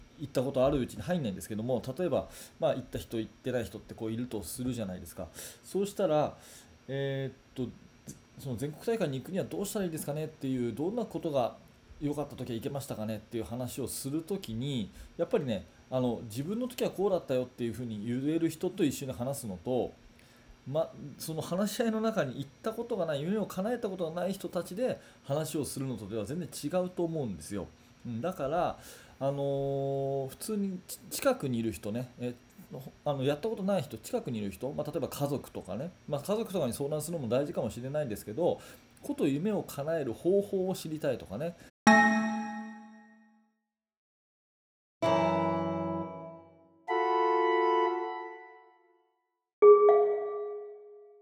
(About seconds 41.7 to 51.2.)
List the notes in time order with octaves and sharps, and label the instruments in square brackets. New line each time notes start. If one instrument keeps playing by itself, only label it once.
[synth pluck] A3 G#5 A#6
[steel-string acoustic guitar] F#2 E3 E4
[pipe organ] F4 F#4 A4 B5
[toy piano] G#4
F5